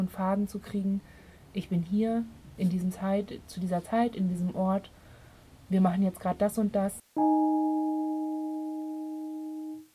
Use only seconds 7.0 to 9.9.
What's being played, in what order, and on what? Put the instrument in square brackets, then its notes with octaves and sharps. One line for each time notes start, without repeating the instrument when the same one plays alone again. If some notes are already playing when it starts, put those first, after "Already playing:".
[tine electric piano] D#4 G#5